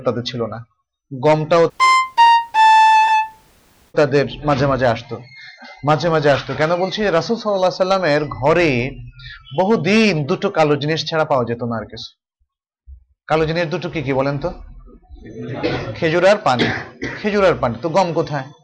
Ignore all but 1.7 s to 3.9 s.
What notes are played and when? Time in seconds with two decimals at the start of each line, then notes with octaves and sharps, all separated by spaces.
1.81 C6
2.18 A#5
2.56 A5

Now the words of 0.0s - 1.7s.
তাদের ছিল না। গমটাও